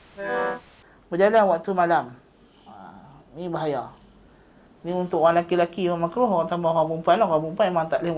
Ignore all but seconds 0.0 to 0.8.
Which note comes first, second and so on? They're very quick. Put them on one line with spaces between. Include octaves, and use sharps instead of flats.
G3 E3 B3 A#3 F#3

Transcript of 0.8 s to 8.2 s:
berjalan waktu malam. Ha, ini bahaya. Ini untuk orang lelaki-lelaki yang makruh orang tambah orang perempuan orang perempuan memang tak boleh